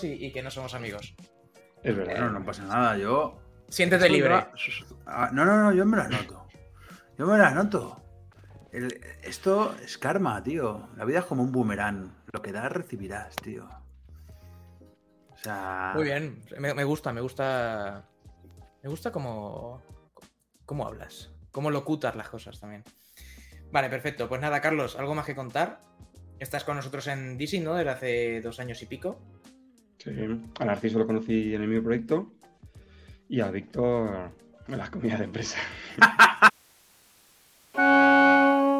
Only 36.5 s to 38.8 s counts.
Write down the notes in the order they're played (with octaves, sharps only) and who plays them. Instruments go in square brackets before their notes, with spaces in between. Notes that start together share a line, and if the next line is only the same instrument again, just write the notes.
[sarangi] C#4 [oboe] F#5